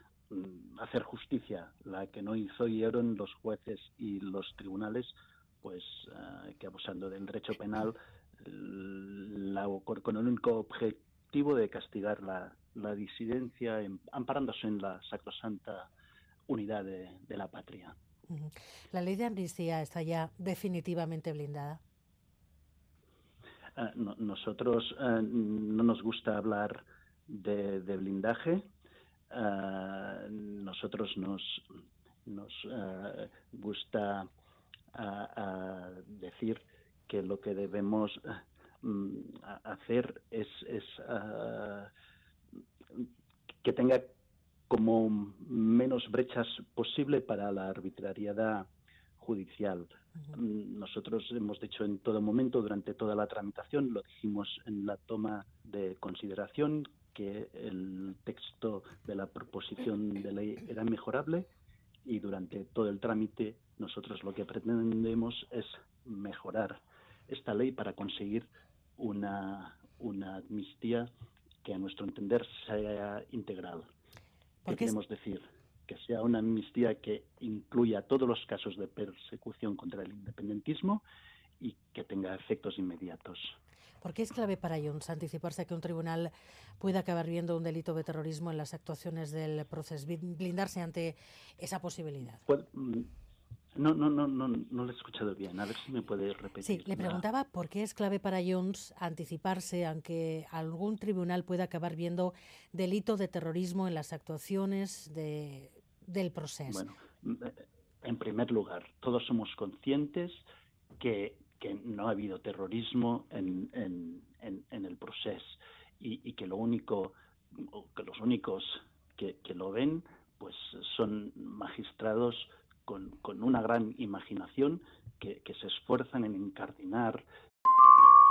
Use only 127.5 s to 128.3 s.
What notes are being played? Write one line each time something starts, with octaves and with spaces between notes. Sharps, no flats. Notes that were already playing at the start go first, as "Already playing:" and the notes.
C6
D6
C#6
C#6
D6